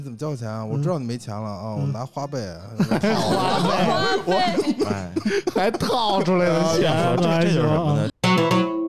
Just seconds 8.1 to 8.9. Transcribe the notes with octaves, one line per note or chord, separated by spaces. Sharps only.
F#3
E3
F#3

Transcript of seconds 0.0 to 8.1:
你怎么交钱啊？我知道你没钱了啊，我拿花呗。”花费哎，还套出来的这这就是什么呢？